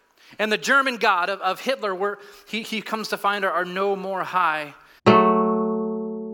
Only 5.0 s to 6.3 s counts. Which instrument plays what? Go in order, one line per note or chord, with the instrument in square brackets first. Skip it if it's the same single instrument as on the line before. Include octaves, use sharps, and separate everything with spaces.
[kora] F#3 A3